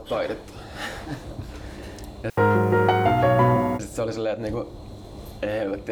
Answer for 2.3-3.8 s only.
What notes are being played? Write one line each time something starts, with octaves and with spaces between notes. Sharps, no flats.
G#2 A#4
F#3
F#3 A#4
F#3 F#5
B1 F5
B1 C#5
B2 B5
B2